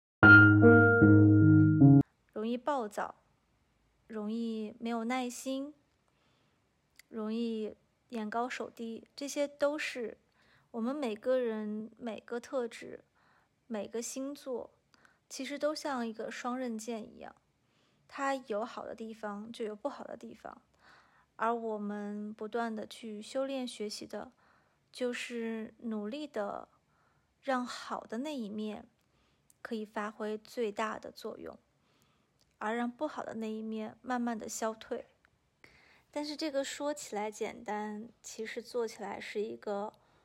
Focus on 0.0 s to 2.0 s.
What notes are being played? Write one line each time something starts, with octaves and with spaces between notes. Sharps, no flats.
G#2 F6
A#3
G#2
D#3
C#3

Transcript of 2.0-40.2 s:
容易暴躁，容易没有耐心，容易眼高手低。这些都是我们每个人每个特质、每个星座，其实都像一个双刃剑一样，它有好的地方，就有不好的地方。而我们不断的去修炼学习的，就是努力的让好的那一面可以发挥最大的作用，而让不好的那一面慢慢的消退。但是这个说起来简单，其实做起来是一个